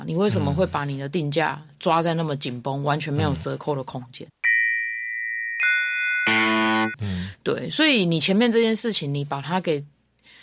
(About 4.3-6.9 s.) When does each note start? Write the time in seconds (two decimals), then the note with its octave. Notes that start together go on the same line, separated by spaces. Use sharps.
4.44 A#6 B6 D7
5.60 F#6 C7 D#7
6.27 A2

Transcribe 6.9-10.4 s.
嗯，对。所以你前面这件事情，你把它给